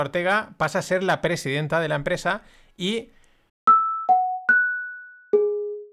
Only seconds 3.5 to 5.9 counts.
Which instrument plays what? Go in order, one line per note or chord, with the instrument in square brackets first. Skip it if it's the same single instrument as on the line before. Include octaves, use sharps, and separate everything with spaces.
[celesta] E6
F#5
F#6
G#4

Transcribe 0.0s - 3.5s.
Ortega, pasa a ser la presidenta de la empresa y